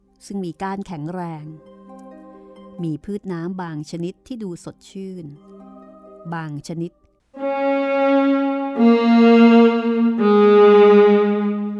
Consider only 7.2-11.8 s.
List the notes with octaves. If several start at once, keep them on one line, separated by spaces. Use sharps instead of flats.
C#4
A#3
G#3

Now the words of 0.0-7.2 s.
ซึ่งมีก้านแข็งแรงมีพืชน้ำบางชนิดที่ดูสดชื่นบางชนิด